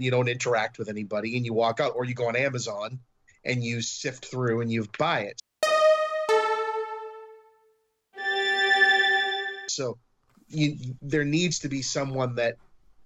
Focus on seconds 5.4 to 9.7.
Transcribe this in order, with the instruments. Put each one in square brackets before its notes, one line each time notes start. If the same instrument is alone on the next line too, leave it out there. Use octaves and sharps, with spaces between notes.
[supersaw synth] D#5
A4
[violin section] G4 A6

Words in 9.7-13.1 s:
So, you there needs to be someone that